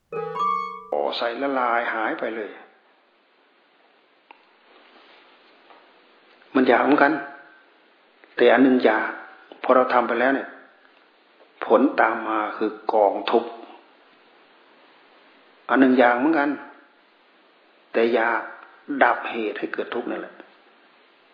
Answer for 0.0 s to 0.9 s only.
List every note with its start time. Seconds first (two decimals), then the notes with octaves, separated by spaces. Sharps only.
0.13 E3 A4 A#4
0.35 B5 C#6 D6